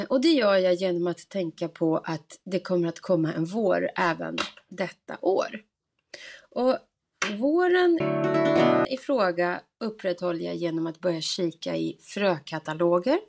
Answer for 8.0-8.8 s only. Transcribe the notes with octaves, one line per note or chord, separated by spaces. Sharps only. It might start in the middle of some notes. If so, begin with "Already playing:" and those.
Already playing: D3 F#3 A3 E4
F#4
E4
D4
B2 F#3 B3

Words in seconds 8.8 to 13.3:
i fråga upprätthåller jag genom att börja kika i frökataloger